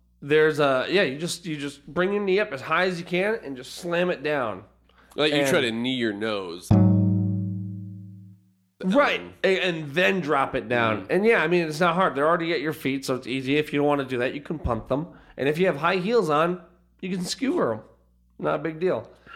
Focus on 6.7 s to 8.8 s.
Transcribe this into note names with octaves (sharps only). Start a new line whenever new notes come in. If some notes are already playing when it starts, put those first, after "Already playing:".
G#2 F#3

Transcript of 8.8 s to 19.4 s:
and Right, and, then drop it down. And yeah, I mean it's not hard. They're already at your feet, so it's easy. If you don't want to do that, you can pump them. And if you have high heels on, you can skewer them. Not a big deal.